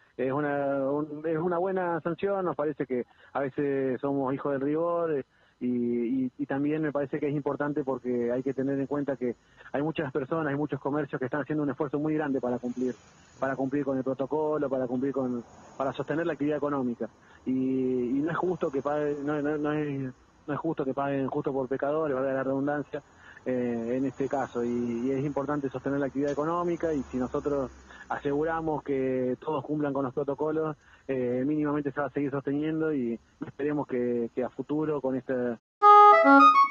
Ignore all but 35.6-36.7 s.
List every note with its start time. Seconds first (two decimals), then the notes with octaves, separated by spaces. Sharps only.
35.82 G#4
36.12 E5
36.24 C#4
36.39 D#6
36.55 C#6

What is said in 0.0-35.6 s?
es una, es una buena sanción, nos parece que a veces somos hijos del rigor eh, y, y, también me parece que es importante porque hay que tener en cuenta que hay muchas personas, hay muchos comercios que están haciendo un esfuerzo muy grande para cumplir, para cumplir con el protocolo, para cumplir con, para sostener la actividad económica. Y, no es justo que no, no, no, es, no es justo que paguen justo por pecadores, valga la redundancia, eh, en este caso y, es importante sostener la actividad económica y si nosotros aseguramos que todos cumplan con los protocolos, eh, mínimamente se va a seguir sosteniendo y esperemos que, a futuro con este,